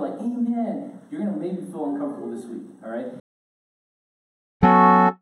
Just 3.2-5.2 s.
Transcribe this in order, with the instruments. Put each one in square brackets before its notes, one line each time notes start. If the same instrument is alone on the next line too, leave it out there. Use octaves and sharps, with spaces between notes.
[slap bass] F#3 B3 [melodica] C#4 F#4 A4